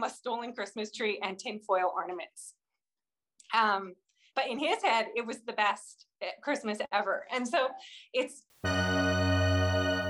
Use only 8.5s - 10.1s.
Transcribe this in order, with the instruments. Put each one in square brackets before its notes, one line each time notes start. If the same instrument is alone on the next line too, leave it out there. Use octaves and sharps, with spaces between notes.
[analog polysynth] F#2 D#5 F#6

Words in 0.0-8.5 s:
a stolen Christmas tree and tinfoil ornaments. Um, but in his head, it was the best Christmas ever. And so it's